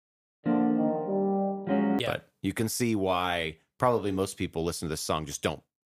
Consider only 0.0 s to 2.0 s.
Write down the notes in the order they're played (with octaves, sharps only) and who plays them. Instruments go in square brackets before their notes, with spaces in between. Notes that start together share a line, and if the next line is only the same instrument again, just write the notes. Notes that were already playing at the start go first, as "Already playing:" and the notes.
[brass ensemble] D3 [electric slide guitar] F3 A#3 D4
[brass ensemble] D#3
G3
[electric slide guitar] F3 G#3 C#4 F#4 [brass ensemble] F#3